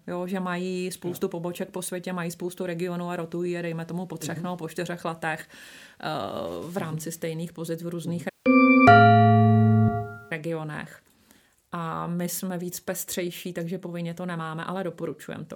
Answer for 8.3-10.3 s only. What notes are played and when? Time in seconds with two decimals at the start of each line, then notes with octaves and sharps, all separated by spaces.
8.46 B3 C4 D6
8.87 A2 G#4 F5 F6